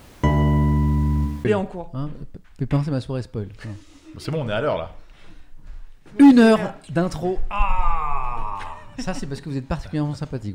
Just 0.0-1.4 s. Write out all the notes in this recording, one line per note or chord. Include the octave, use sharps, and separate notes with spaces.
D2 D4 B5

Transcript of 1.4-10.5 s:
idées en cours. Hein, Pépin, c'est ma soirée spoil. C'est bon, on est à l'heure là. Une heure d'intro. Ah Ça, c'est parce que vous êtes particulièrement sympathique.